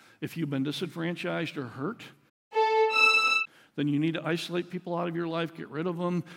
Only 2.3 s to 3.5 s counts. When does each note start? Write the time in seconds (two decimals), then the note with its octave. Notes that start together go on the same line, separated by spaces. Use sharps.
2.55 A4
2.93 E6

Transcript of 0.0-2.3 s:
If you've been disenfranchised or hurt,